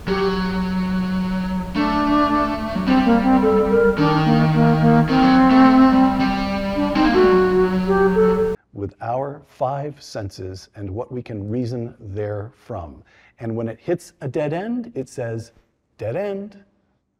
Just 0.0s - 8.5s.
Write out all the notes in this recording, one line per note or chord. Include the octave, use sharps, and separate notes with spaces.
F#3 G4
A3 D4
F#3
G3 C4
A#3
C4
A4
A#4
D#3 D4
A#3
A#3
A#3
D#3 C4
F#3
A3
A3
G3
G3
D4
C4 D#4
A#3
A3 F#4
G3
F#3
G4
A4